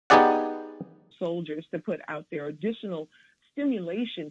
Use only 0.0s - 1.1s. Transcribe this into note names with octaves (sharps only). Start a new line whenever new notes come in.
B3 D#4 G4 G#4 D5 F#5